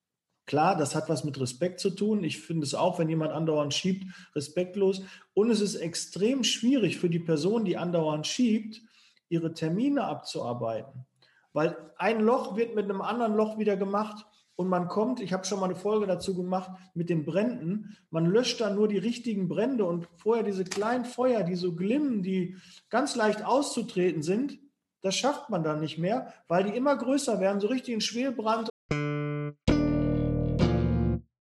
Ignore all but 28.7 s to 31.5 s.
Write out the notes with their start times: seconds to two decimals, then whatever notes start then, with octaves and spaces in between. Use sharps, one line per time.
28.91 D3
29.68 D#1 C#4 D4
30.60 D2 A#2 E3 F3